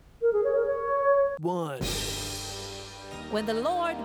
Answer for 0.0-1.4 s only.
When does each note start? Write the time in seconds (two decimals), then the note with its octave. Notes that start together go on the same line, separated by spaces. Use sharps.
0.22 A#4
0.33 G#4
0.44 C#5
0.55 A#4
0.66 C#5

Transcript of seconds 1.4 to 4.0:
1. When the Lord